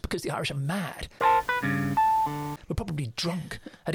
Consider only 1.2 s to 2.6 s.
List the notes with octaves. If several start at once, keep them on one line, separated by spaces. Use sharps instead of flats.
A#4 C5 G#5 A5
B4
G2 C#3
A5
D3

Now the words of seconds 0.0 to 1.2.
because the Irish are mad,